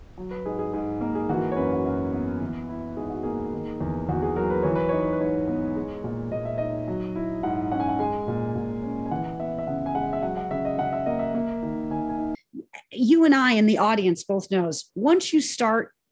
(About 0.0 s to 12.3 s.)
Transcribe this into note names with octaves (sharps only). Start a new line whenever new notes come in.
F#3
B4
G#2 G#4
G#4
G#2 G#4
A#3 A#4
G#4
E3 F#4
C#5
F#2 B4
F#4
F#2
B3
E3
E4
G#2 G#4
F#4
A#3 G#4
D#3
E2
E2 F#4
G#4
F#3 A#4
B4
E3 C#5
B4
D#4 C#5
B4
B4
G#2 C#5
B3
G#3
A#2
A#2 D#5
E5
D#4 D#5
F#3
E4
G#2 F#5
C#4 F#5
G#5
F#5
G#3 G#5
A#2
A#2
C#4
G#5
E3 F#5
B3 E5
E5
C#3 F#5
G#5
G#3 F#5
E5
F#3 F#5
F#5
C#3 E5
D#5
C#3 F#5
E5
A#3 D#5
E5
A#3
D#3
D#3 G#5
G#5
D#4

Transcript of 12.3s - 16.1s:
You and i in the audience both knows once you start